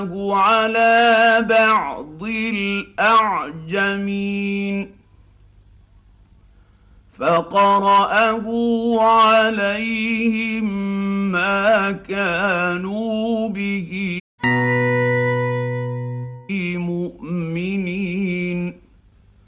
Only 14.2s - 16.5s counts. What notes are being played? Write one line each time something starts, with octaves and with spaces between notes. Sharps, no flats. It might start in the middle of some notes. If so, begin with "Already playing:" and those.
B2 B4 A#5 B6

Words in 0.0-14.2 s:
على بعض الاعجمين فقراه عليهم ما كانوا به